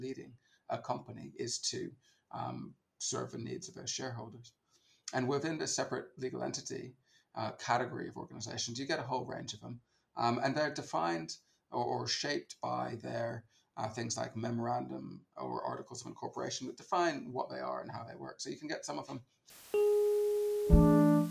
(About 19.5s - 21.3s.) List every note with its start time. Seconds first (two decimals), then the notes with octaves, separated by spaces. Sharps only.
19.74 G#4
20.70 E3 A3 D4